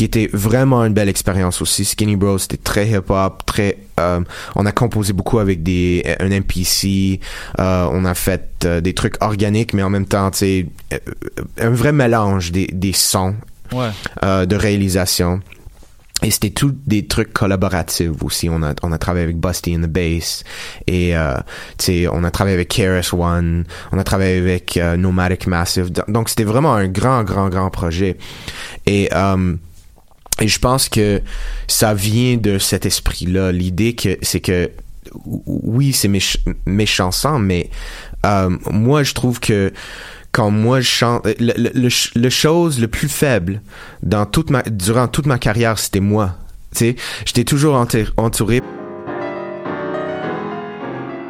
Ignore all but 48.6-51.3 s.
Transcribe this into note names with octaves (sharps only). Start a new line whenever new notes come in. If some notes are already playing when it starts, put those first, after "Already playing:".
Already playing: G2 D3 F3 G#3 C4
D#5
D3 G3 A#3 D4 F4 D#5
E5
D#5
F#2 D#3 F#3 A3 D4
D#5
F#5
A2 E3 G#3 B3
F5
C2 C3 F3 A#3 C#4
E5